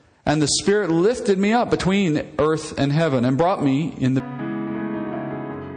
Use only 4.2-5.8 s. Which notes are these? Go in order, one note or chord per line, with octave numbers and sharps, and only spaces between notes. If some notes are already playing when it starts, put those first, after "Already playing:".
Already playing: C#3 B3
E3 G#3
G#3
E3 A3
D#4
F#4
C#3 E4
G#4
F#2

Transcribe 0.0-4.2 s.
And the Spirit lifted me up between earth and heaven and brought me, in the